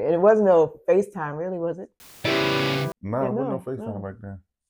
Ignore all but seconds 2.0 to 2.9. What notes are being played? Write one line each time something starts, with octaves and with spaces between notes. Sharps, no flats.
C#3 E3 C#4 E4 G4 B4 C5 D5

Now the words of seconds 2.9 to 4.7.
No, Yeah, it wasn't no no, FaceTime no. back then.